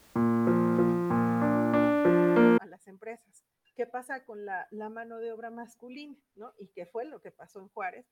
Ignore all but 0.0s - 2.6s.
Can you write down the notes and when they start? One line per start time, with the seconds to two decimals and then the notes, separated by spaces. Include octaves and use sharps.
0.16 A#2
0.47 F3
0.78 F3
1.10 A#2
1.42 D4
1.73 D4
2.05 F3
2.36 A#3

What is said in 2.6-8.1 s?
A las empresas. ¿Qué pasa con la, mano de obra masculina? ¿no? ¿Y qué fue lo que pasó en Juárez?